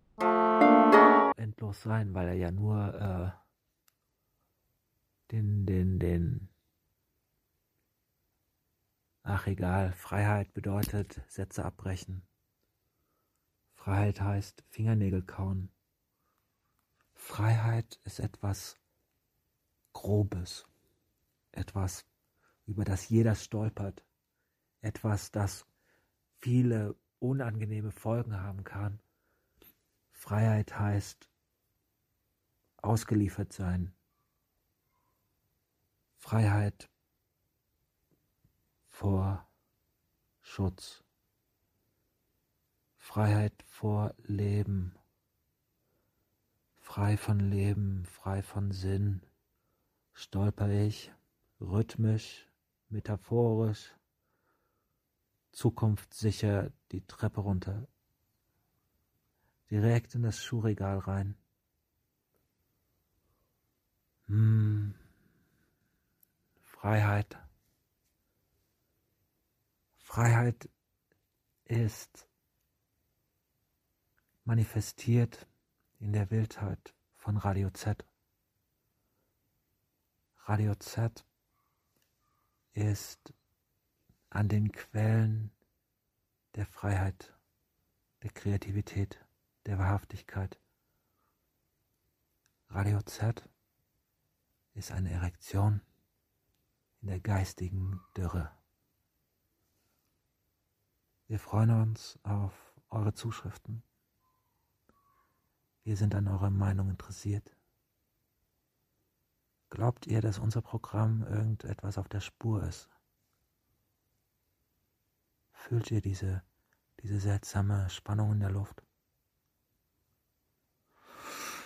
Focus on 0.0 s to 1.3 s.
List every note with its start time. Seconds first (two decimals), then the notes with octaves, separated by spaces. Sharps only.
0.20 F3 A3
0.61 A#3 D4 F5
0.92 C#4 F#4 G#4 A#4 D#5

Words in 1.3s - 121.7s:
endlos sein, weil er ja nur äh, den, den, den, ach egal, Freiheit bedeutet Sätze abbrechen. Freiheit heißt Fingernägel kauen. Freiheit ist etwas Grobes, etwas, über das jeder stolpert, etwas, das viele unangenehme Folgen haben kann. Freiheit heißt ausgeliefert sein, Freiheit vor Schutz, Freiheit vor Leben, frei von Leben, frei von Sinn, stolper ich rhythmisch, metaphorisch, zukunftssicher die Treppe runter, direkt in das Schuhregal rein. Hm. Freiheit. Freiheit ist manifestiert in der Wildheit von Radio Z. Radio Z ist an den Quellen der Freiheit, der Kreativität, der Wahrhaftigkeit. Radio Z ist eine Erektion in der geistigen Dürre. Wir freuen uns auf eure Zuschriften. Wir sind an eurer Meinung interessiert. Glaubt ihr, dass unser Programm irgendetwas auf der Spur ist? Fühlt ihr diese, diese seltsame Spannung in der Luft?